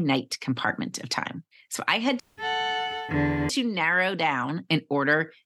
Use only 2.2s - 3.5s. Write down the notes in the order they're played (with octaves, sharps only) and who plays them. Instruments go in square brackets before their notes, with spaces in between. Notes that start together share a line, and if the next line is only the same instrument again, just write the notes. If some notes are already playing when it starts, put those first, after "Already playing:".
[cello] A4 F#5
E2 D3